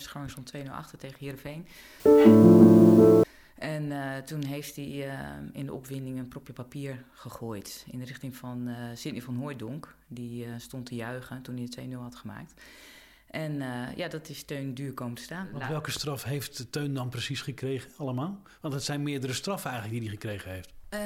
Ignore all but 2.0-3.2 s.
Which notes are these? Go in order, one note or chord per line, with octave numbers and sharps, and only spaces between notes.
D4 A4
A2
F3
A2
F3
A3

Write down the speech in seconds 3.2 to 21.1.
En eh, toen heeft hij eh, in de opwinding een propje papier gegooid. In de richting van eh Sidney van Hooijdonk. Die stond te juichen toen hij de 2-0 had gemaakt. En ja, dat is Teun duur komen te staan. Want welke straf heeft Teun dan precies gekregen allemaal? Want het zijn meerdere straffen eigenlijk die hij gekregen heeft.